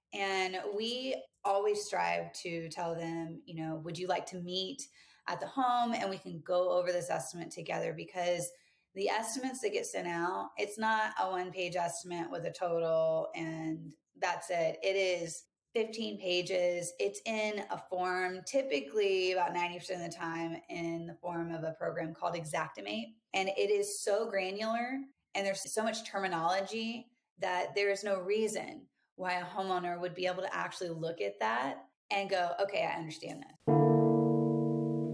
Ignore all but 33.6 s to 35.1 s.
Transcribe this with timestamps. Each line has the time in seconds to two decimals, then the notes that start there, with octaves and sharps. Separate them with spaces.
33.68 D3 A#3 E4